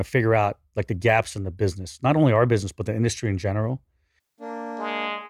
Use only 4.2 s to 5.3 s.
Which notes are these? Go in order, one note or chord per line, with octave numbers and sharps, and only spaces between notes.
A#3 D4
G#3